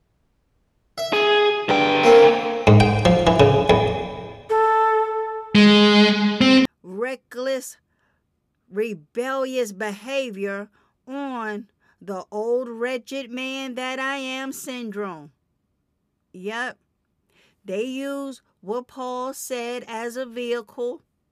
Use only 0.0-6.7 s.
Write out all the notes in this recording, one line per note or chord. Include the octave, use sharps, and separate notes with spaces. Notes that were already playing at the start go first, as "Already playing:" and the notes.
E5
G#4
G2 D3 G5
A#3 C4
G#2
G5
F3
E3
C#3
E2
A4
G#3
C4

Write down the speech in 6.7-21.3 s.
reckless, rebellious behavior on the old wretched man that I am syndrome. Yep. They use what Paul said as a vehicle,